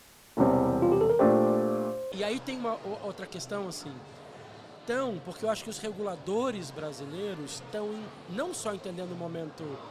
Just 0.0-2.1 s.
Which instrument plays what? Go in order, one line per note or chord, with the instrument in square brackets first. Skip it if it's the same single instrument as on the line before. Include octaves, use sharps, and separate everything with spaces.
[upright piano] E1 E2 C3 G3 C4
[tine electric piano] F4
G4
A4
A#4
[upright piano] A#2 A3 D4 G4 [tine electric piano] C5